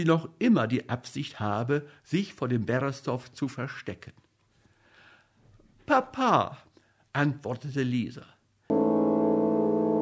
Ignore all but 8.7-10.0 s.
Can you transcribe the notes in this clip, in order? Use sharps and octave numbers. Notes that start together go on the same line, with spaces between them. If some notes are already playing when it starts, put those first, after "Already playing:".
Already playing: G#2 E3 A3 C#4
G#4
G#4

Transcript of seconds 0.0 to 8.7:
noch immer die Absicht habe, sich vor dem Berestow zu verstecken. Papa, antwortete Lisa,